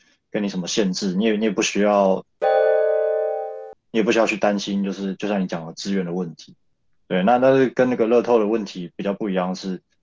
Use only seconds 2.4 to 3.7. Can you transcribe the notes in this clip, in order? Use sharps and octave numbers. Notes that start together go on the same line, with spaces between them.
A4 C5 D5 D#5 G5